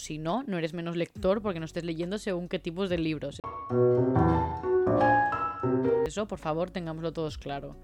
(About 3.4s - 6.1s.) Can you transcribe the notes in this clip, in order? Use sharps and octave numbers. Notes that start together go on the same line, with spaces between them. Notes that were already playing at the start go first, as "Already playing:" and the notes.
C#6
B2
C3
E2
A5
F#4
A#1
G#5
E6
C3
A#4